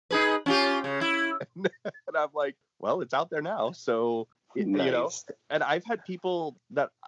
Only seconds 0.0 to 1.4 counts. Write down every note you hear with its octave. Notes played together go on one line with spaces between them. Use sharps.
D#4 G#4 B4
C#4 F4 G4
C#3
E4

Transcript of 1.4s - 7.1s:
and I'm like, well, it's out there now. So nice. you know and i've had people that